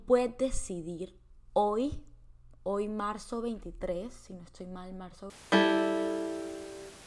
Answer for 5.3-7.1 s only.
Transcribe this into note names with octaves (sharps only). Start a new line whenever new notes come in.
G3 E4 A4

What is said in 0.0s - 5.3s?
puedes decidir hoy hoy marzo 23, si no estoy mal, marzo